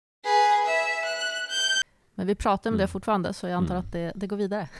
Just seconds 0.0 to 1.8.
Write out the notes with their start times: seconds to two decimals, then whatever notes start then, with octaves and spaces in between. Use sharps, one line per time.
0.24 G#4 B4
0.66 E5
1.05 F#6
1.50 G6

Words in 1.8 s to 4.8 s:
Men vi pratar om Mm. det fortfarande, så jag antar Mm. att det, det går vidare.